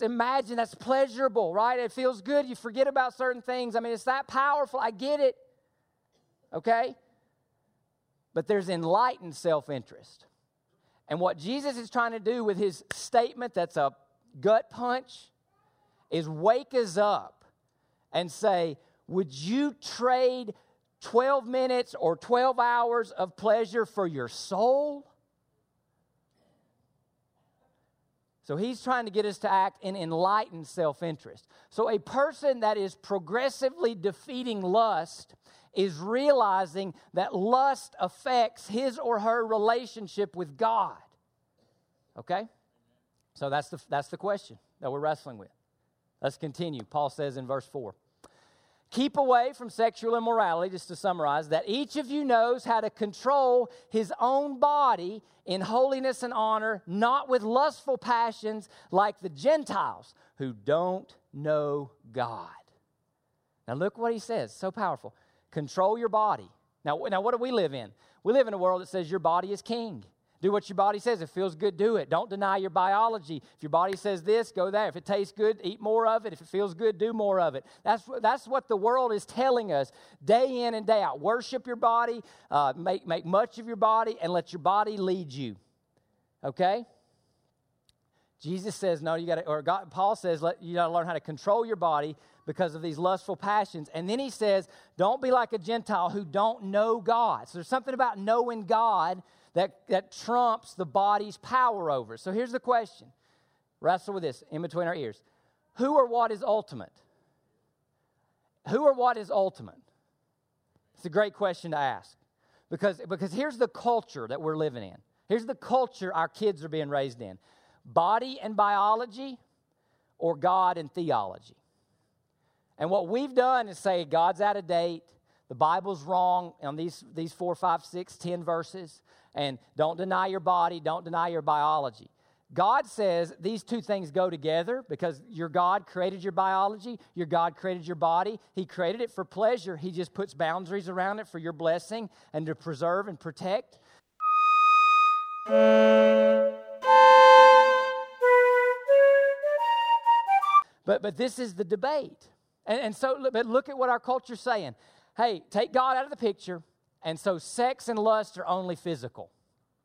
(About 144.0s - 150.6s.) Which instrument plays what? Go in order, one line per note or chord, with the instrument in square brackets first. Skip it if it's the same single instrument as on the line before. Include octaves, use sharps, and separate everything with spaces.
[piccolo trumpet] D#6
[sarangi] A3 [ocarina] C#5
[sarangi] C5 [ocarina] A5
[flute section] B4
C#5
D5
A#5
A#5
G5
D6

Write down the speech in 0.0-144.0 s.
Imagine that's pleasurable, right? It feels good. You forget about certain things. I mean, it's that powerful. I get it. Okay? But there's enlightened self interest. And what Jesus is trying to do with his statement that's a gut punch is wake us up and say, Would you trade 12 minutes or 12 hours of pleasure for your soul? So he's trying to get us to act in enlightened self interest. So a person that is progressively defeating lust is realizing that lust affects his or her relationship with God. Okay? So that's the, that's the question that we're wrestling with. Let's continue. Paul says in verse 4 Keep away from sexual immorality, just to summarize, that each of you knows how to control his own body in holiness and honor, not with lustful passions like the Gentiles who don't know God. Now, look what he says, so powerful. Control your body. Now, now, what do we live in? We live in a world that says your body is king. Do what your body says. If it feels good, do it. Don't deny your biology. If your body says this, go there. If it tastes good, eat more of it. If it feels good, do more of it. That's, that's what the world is telling us day in and day out. Worship your body, uh, make, make much of your body, and let your body lead you. Okay? Jesus says, no, you got to, or God, Paul says, let, you got to learn how to control your body because of these lustful passions. And then he says, don't be like a Gentile who don't know God. So there's something about knowing God that, that trumps the body's power over. So here's the question wrestle with this in between our ears. Who or what is ultimate? Who or what is ultimate? It's a great question to ask. Because, because here's the culture that we're living in. Here's the culture our kids are being raised in body and biology, or God and theology. And what we've done is say God's out of date, the Bible's wrong on these, these four, five, six, ten verses and don't deny your body, don't deny your biology. God says these two things go together because your God created your biology, your God created your body. He created it for pleasure. He just puts boundaries around it for your blessing and to preserve and protect.